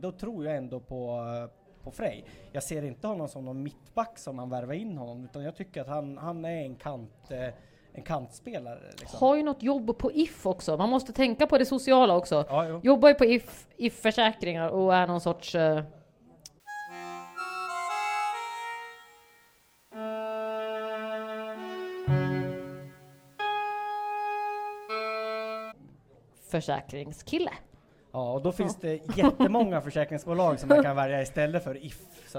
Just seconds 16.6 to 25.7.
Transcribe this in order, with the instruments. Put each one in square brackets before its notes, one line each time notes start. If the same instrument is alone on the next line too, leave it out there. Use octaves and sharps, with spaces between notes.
[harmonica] G#5
F3 C4
F#4 E6 F6
F5 F#5 C6
G#4 F#5 E6
A#4
[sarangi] A3
F#4
[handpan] C#3 [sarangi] F#3
[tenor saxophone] G#4
A3